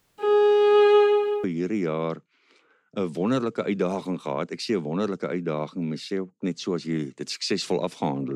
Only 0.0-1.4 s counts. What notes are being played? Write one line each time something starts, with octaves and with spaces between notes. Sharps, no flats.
G#4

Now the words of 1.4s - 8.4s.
hierdie jaar 'n wonderlike uitdaging gehad. Ek sê 'n wonderlike uitdaging, mens sê ook net so as jy dit suksesvol afgehandel